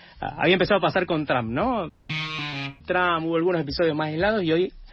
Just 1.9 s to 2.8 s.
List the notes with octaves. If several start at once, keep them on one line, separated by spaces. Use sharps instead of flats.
D#3
D3
C#3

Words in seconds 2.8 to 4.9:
Trump hubo algunos episodios más aislados y hoy,